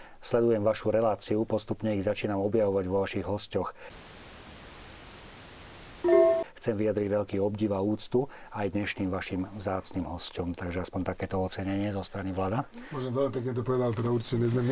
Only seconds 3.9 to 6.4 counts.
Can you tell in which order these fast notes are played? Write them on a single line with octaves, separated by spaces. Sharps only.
F4 E5 G4